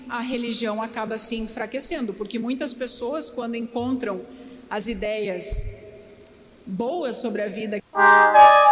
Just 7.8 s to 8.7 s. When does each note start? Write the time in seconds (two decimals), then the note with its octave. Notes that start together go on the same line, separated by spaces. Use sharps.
7.95 G#3 D#4 G4
8.34 D5 D#5 G#5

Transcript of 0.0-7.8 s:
a religião acaba se enfraquecendo, porque muitas pessoas, quando encontram as ideias boas sobre a vida